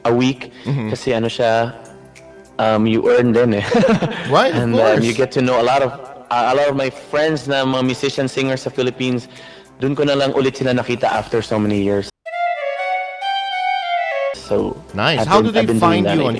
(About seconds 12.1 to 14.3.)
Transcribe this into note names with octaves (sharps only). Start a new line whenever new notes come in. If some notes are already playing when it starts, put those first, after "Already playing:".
E5
F5
E5
D5
C#5
F#5
G5
F#5
G5
F5
E5
C#5